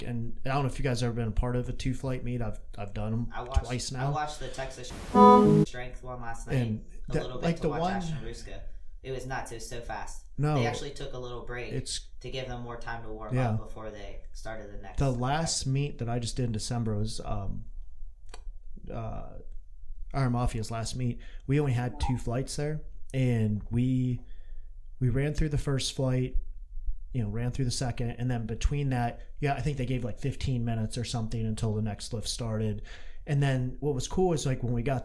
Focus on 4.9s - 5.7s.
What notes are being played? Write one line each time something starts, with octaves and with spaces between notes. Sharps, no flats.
G#3 B3
D#3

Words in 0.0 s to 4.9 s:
and I don't know if you guys ever been a part of a two flight meet. I've I've done them I watched. twice now. I watched the Texas